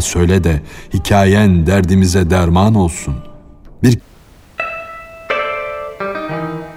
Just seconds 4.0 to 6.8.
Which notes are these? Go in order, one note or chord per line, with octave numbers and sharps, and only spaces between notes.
E5
A4 C5 D5 E5
G3
D#4
D#3 E3 D#4